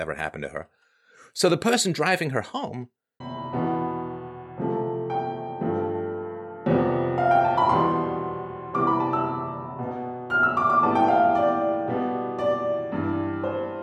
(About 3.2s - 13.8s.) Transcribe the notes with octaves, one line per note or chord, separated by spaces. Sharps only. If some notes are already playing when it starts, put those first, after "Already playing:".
Already playing: C3 B5
E2 B2 B3
C3 F3 A3
G5
G2 F3 A3
F2 C3 G3 B3
F5
G5
A5
B5
E2 B2 G3 B3 C6
C3 E3 G3 B3 D6
B5
A5
E6
B2 B3
F6
E6
D6
D6
A2 G3 B3 A5
G5
F5
D5
B2 G3 B3
D5
G2 E3 G3
C5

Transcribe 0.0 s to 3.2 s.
ever happened to her. So the person driving her home